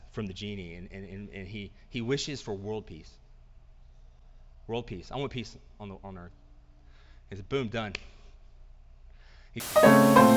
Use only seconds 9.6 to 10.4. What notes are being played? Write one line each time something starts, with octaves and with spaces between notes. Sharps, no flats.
D#5
C#3 A3 C4 C#5
A#2 A3 C4 C5